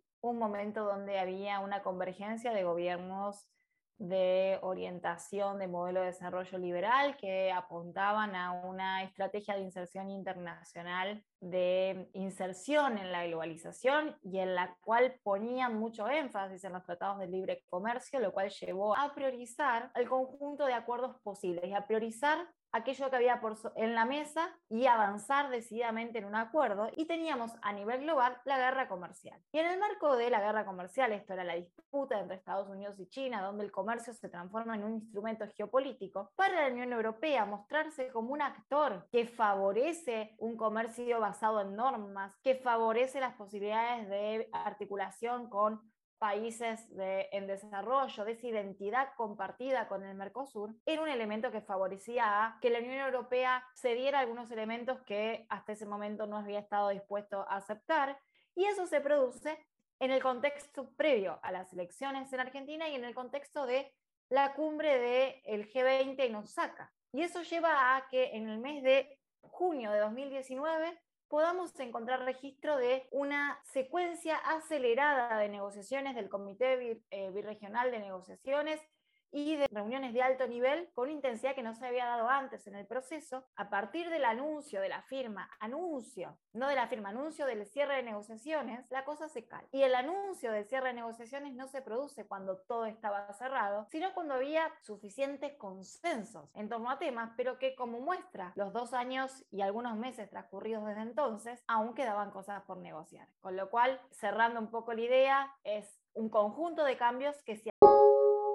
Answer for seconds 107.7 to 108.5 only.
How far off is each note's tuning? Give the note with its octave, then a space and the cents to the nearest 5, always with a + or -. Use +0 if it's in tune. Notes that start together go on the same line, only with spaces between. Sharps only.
G#4 -5 C#5 +0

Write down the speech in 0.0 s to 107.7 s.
un momento donde había una convergencia de gobiernos de orientación de modelo de desarrollo liberal que apuntaban a una estrategia de inserción internacional, de inserción en la globalización y en la cual ponían mucho énfasis en los tratados de libre comercio, lo cual llevó a priorizar el conjunto de acuerdos posibles y a priorizar aquello que había por en la mesa y avanzar decididamente en un acuerdo. Y teníamos a nivel global la guerra comercial. Y en el marco de la guerra comercial, esto era la disputa entre Estados Unidos y China, donde el comercio se transforma en un instrumento geopolítico, para la Unión Europea mostrarse como un actor que favorece un comercio basado en normas, que favorece las posibilidades de articulación con países en desarrollo, de esa identidad compartida con el Mercosur, era un elemento que favorecía a que la Unión Europea cediera algunos elementos que hasta ese momento no había estado dispuesto a aceptar. Y eso se produce en el contexto previo a las elecciones en Argentina y en el contexto de la cumbre del G20 en Osaka. Y eso lleva a que en el mes de junio de 2019 podamos encontrar registro de una secuencia acelerada de negociaciones del Comité eh, Birregional de Negociaciones y de reuniones de alto nivel con intensidad que no se había dado antes en el proceso, a partir del anuncio de la firma, anuncio, no de la firma, anuncio del cierre de negociaciones, la cosa se cae. Y el anuncio del cierre de negociaciones no se produce cuando todo estaba cerrado, sino cuando había suficientes consensos en torno a temas, pero que como muestra los dos años y algunos meses transcurridos desde entonces, aún quedaban cosas por negociar. Con lo cual, cerrando un poco la idea, es un conjunto de cambios que se